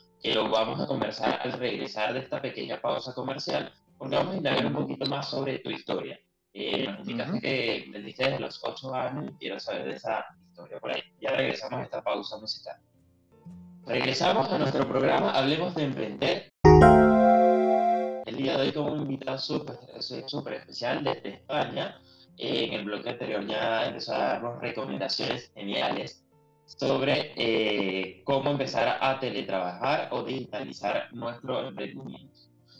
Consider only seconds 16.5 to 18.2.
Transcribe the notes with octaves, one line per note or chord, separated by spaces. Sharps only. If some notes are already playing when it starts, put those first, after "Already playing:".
G1 D#2 D#3 F#4 G#4 A#5
A3 F#4 C5 E5 F5 G5